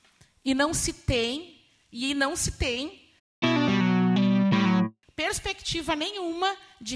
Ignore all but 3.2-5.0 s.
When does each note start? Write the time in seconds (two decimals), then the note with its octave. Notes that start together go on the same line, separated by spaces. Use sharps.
3.43 B2 E4
3.56 D4
3.68 G3
3.81 F#3
4.16 G3
4.52 A2 G3
4.65 F#3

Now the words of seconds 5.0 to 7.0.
perspectiva nenhuma de